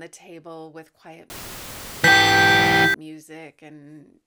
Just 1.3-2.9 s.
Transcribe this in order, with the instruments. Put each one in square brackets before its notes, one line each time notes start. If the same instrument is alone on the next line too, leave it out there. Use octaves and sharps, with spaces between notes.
[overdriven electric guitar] E3 G4 [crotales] G6 B6